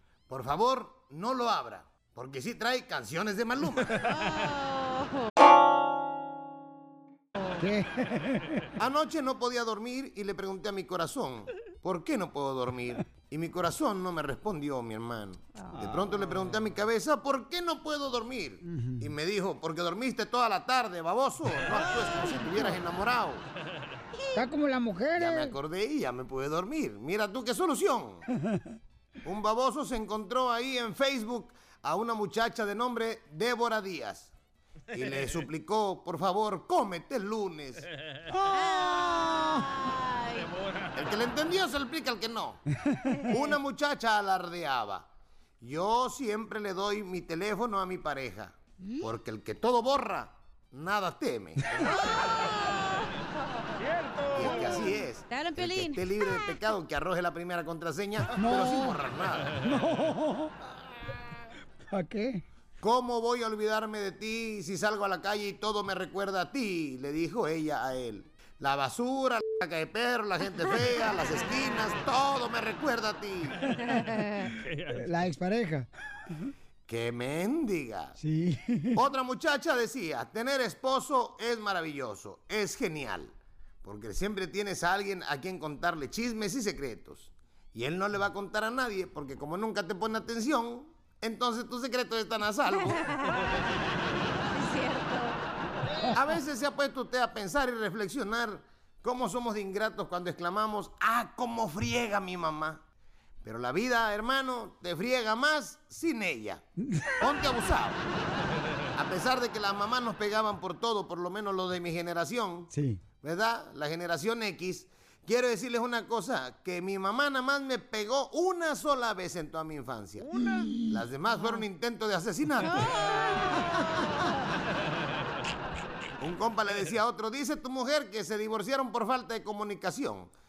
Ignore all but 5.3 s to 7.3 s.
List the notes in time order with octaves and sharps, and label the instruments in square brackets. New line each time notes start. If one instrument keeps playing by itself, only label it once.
[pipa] D#3 F3 C#4 D4